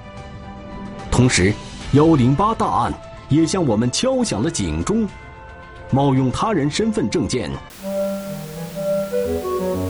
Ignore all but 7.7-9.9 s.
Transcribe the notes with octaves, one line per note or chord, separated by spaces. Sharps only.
G3
D#3
E3
G3
B4
E2
F#4
F#3
F#2